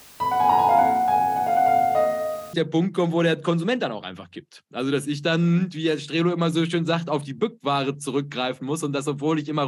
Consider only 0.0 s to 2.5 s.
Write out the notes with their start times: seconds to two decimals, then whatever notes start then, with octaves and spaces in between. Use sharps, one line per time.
0.20 B5
0.31 F#5
0.40 G#5
0.49 A#5
0.59 G#5
0.69 F5
0.78 F#5
1.08 G#5
1.36 F#5
1.47 F5
1.57 F#5
1.66 F5
1.95 D#5